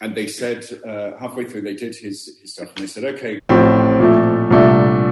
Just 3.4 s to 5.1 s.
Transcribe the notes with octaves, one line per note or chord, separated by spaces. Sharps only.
A1 A2 F3 C4
A#2 F3 A3
C2 A#2 A3 D4